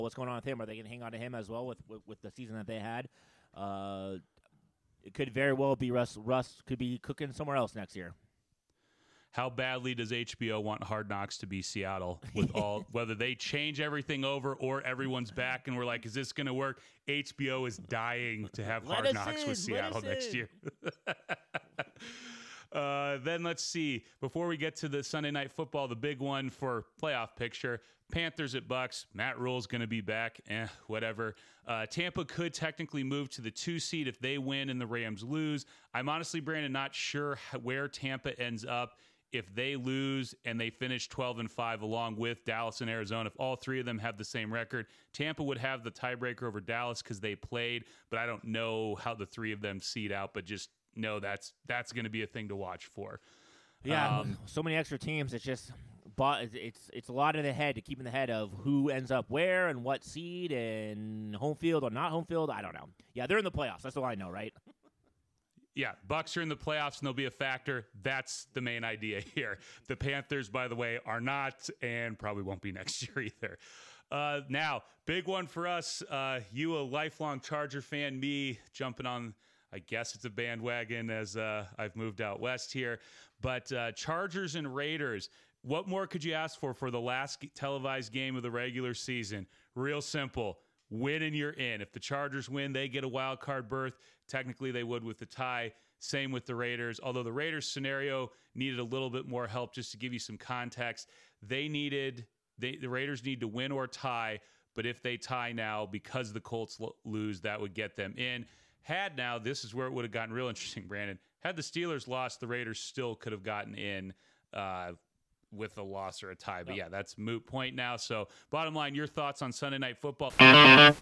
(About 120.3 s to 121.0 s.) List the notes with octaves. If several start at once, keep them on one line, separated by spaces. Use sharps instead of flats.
C3
D3
C3
D3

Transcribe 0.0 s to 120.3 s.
What's going on with him? Are they going to hang on to him as well with with, with the season that they had? Uh, it could very well be Russ. Russ could be cooking somewhere else next year. how badly does HBO want Hard Knocks to be Seattle with all whether they change everything over or everyone's back and we're like, is this going to work? HBO is dying to have Let Hard Knocks in, with Seattle next in. year. Uh, then let's see. Before we get to the Sunday night football, the big one for playoff picture: Panthers at Bucs. Matt Rhule's going to be back. Eh, whatever. Uh, Tampa could technically move to the two seed if they win and the Rams lose. I'm honestly, Brandon, not sure where Tampa ends up if they lose and they finish 12 and 5 along with Dallas and Arizona, if all three of them have the same record, Tampa would have the tiebreaker over Dallas because they played, but I don't know how the three of them seed out, but just know that's that's going to be a thing to watch for. Yeah, Um, so many extra teams. It's just, but it's- it's it's a lot in the head to keep in the head of who ends up where and what seed and home field or not home field. I don't know. Yeah, they're in the playoffs. That's all I know, right? Yeah, Bucs are in the playoffs and they'll be a factor. That's the main idea here. The Panthers, by the way, are not and probably won't be next year either. Uh, now, big one for us. Uh, you, a lifelong Charger fan, me jumping on. I guess it's a bandwagon as uh, I've moved out west here. But uh, Chargers and Raiders. What more could you ask for for the last televised game of the regular season? Real simple win and you're in. If the Chargers win, they get a wild card berth. Technically, they would with the tie. Same with the Raiders. Although the Raiders scenario needed a little bit more help, just to give you some context, they needed they, the Raiders need to win or tie. But if they tie now, because the Colts lo- lose, that would get them in. Had now, this is where it would have gotten real interesting, Brandon. Had the Steelers lost, the Raiders still could have gotten in. Uh, with a loss or a tie. But yeah, that's moot point now. So, bottom line, your thoughts on Sunday Night Football?